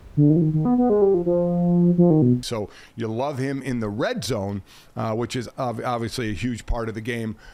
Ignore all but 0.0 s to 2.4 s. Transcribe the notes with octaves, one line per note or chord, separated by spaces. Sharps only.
D3
D#3
F3
D#3
D#3
B3
B3
G#3
G3
F3
F3
F3
D#3
B2